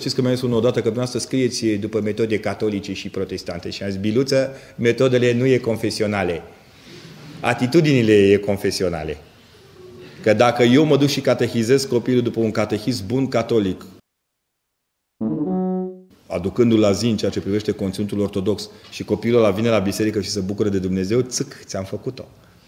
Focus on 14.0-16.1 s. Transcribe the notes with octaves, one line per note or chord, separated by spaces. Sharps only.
A2
D#3
D3
F#3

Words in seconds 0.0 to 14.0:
știți că mi-a zis unul odată că dumneavoastră scrieți după metode catolice și protestante. Și am zis, biluță, metodele nu e confesionale. Atitudinile e confesionale. Că dacă eu mă duc și catehizez copilul după un catehism bun catolic,